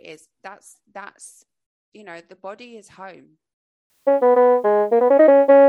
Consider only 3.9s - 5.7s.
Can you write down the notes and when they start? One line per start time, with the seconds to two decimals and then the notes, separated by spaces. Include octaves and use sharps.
4.07 C#4
4.22 B3
4.36 B3
4.64 G#3
4.92 A#3
5.01 B3
5.10 C#4
5.19 D#4
5.28 C#4
5.49 C#4